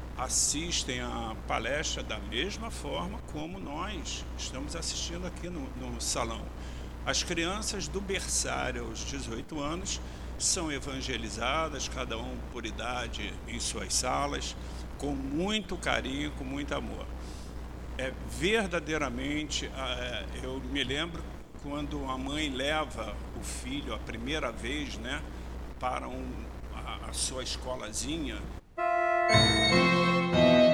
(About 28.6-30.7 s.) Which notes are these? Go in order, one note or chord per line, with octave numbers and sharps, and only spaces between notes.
F4 E5
C2 A3 A#6 C#7
F3 C4 C5 C6 C#6 E6
E2 B2 D#5 E5